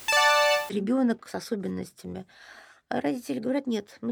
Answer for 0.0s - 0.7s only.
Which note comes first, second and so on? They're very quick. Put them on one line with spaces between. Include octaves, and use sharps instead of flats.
A5 D5 F#5